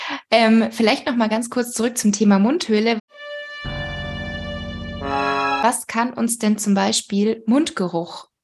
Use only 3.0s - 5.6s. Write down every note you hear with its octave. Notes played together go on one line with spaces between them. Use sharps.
D5
F#1 D#2
C#3 G#5 E6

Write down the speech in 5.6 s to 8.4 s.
Was kann uns denn zum Beispiel Mundgeruch